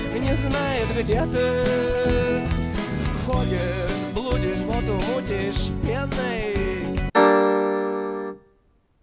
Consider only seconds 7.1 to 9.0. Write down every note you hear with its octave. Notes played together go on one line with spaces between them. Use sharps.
G3 A#3 D4 A4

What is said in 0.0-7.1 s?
не знают, где ты. Ходишь, блудишь, воду мутишь пеной